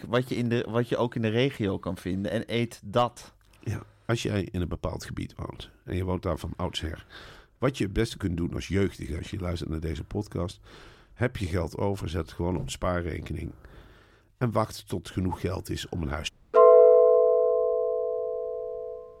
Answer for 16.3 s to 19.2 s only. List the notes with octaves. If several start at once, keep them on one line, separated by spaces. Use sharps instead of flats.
A4 B4 E5 C6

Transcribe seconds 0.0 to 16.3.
wat je, in de, wat je ook in de regio kan vinden en eet dat. Ja, als jij in een bepaald gebied woont en je woont daar van oudsher. Wat je het beste kunt doen als jeugdige, als je luistert naar deze podcast. Heb je geld over, zet het gewoon op spaarrekening. En wacht tot genoeg geld is om een huis